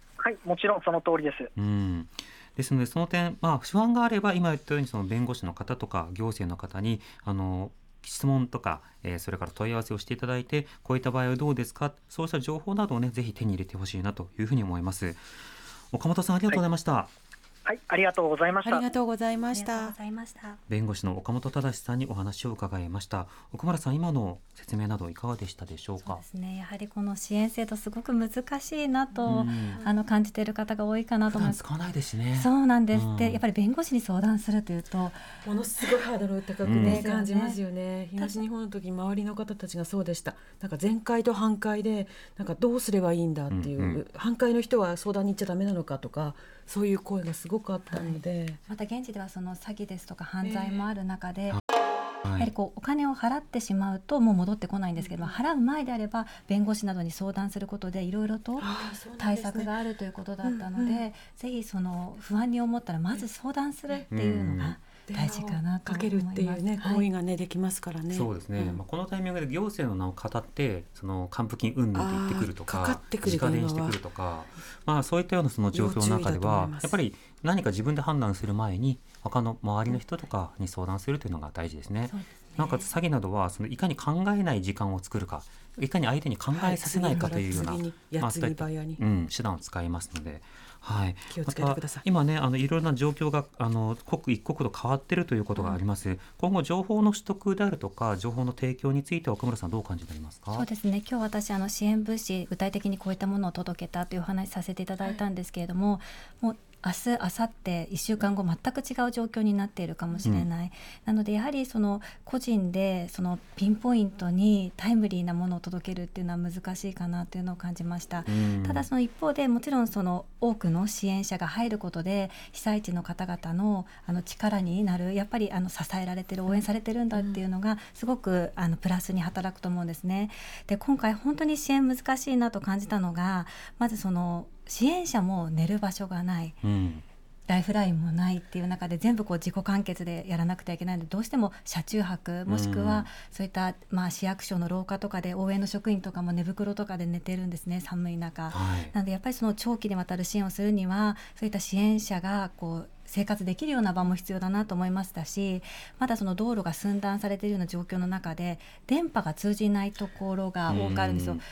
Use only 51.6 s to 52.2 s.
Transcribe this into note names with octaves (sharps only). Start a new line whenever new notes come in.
G#3 A#3 C#4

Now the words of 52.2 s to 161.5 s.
やはりこうお金を払ってしまうともう戻ってこないんですけども、払う前であれば弁護士などに相談することでいろいろと対策があるということだったので、うんうんぜひその不安に思ったらまず相談するっていうのが大事かなとか。けるっていうねはい。行為がねできますからね。そうですね、ん。まあ、このタイミングで行政の名を語ってその還付金云々って言ってくるとかかかってくる直電してくるとか、まあ、そういったようなその状況の中ではやっぱり何か自分で判断する前に他の周りの人とかに相談するというのが大事ですね。なおかつ詐欺などはそのいかに考えない時間を作るかいかに相手に考えさせないかというような、はい。次にやつにそういった早に。うん、手段を使いますので、はい、気をつけてください。また今ねあのいろいろな状況があの刻一刻と変わっているということがあります、今後情報の取得であるとか情報の提供については岡村さんどうお感じになりますか？そうですね。今日私あの支援物資具体的にこういったものを届けたというお話しさせていただいたんですけれども、もう明日明後日1週間後全く違う状況になっているかもしれない、なのでやはりその個人でそのピンポイントにタイムリーなものを届けるっていうのは難しいかなというのを感じました。うんただその一方でもちろんその多くの支援者が入ることで被災地の方々のあの力になるやっぱりあの支えられてる応援されてるんだっていうのがすごくあのプラスに働くと思うんですね。で今回本当に支援難しいなと感じたのがまずその支援者も寝る場所がない。うんライフラインもないっていう中で全部こう自己完結でやらなくてはいけないのでどうしても車中泊もしくうんはそういったまあ市役所の廊下とかで応援の職員とかも寝袋とかで寝てるんですね寒い中。はいなのでやっぱりその長期にわたる支援をするにはそういった支援者がこう生活できるような場も必要だなと思いましたしまだその道路が寸断されているような状況の中で電波が通じないところが多くあるんですよ。